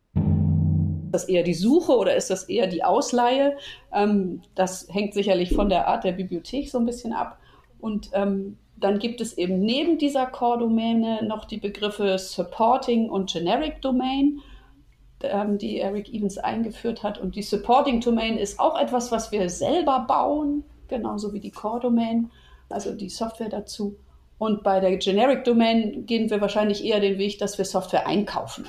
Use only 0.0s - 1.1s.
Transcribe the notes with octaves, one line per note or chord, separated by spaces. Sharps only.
F#2 D#3 G#3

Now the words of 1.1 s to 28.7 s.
das eher die Suche oder ist das eher die Ausleihe? Ähm, das hängt sicherlich von der Art der Bibliothek so ein bisschen ab. Und ähm, dann gibt es eben neben dieser Core-Domäne noch die Begriffe Supporting und Generic Domain, ähm, die Eric Evans eingeführt hat. Und die Supporting Domain ist auch etwas, was wir selber bauen, genauso wie die Core-Domain, also die Software dazu. Und bei der Generic Domain gehen wir wahrscheinlich eher den Weg, dass wir Software einkaufen,